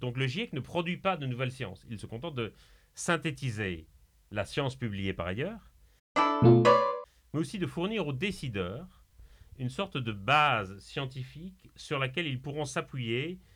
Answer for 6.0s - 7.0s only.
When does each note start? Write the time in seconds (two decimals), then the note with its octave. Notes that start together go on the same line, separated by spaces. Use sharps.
6.16 D4 E4 A4
6.42 B2 A3 F4
6.65 B4 C#5 D5 C6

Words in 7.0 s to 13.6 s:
mais aussi de fournir aux décideurs une sorte de base scientifique sur laquelle ils pourront s'appuyer